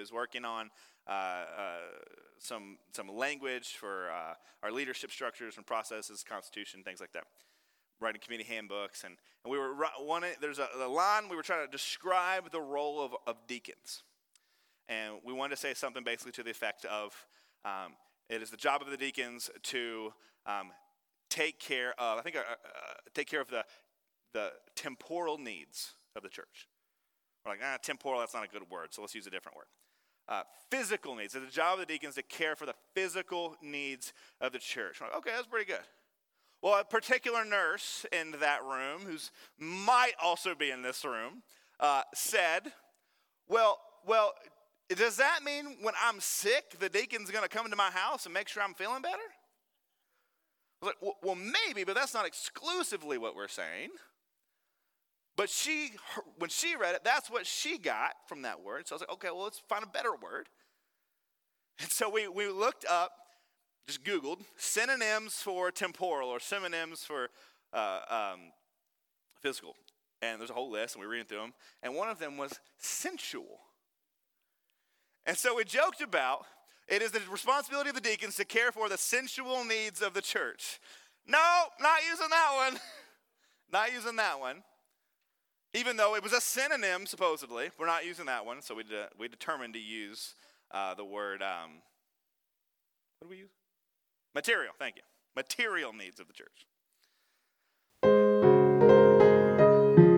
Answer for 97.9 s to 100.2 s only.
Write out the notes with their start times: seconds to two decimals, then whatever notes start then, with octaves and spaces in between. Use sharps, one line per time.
98.03 G#3 C5
98.42 C#3 F#4
98.81 G#3 A#4
98.89 C5
98.97 A#4
99.20 G#3 G#4
99.58 C#3 D#5
99.97 F3